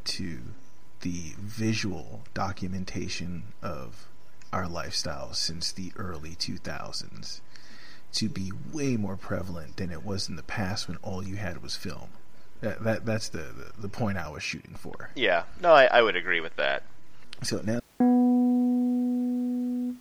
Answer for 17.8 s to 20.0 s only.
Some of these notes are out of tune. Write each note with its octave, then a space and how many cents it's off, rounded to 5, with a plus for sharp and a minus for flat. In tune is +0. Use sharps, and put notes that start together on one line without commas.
B3 +0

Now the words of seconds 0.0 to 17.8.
to the visual documentation of our lifestyles since the early 2000s to be way more prevalent than it was in the past when all you had was film. That, that that's the, the, the point I was shooting for. Yeah, no, I, I would agree with that. So now